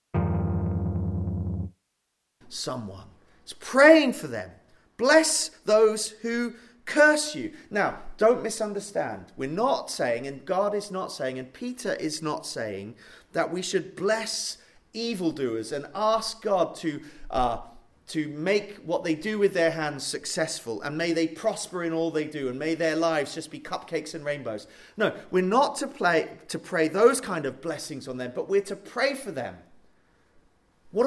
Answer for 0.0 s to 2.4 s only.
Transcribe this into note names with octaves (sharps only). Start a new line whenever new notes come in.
E2 G2 D#3 F3